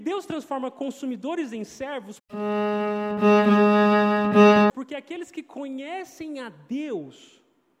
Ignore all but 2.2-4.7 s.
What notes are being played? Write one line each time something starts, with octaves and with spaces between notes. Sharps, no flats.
G#3
G#3
G#3
G#3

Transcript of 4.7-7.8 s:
porque aqueles que conhecem a Deus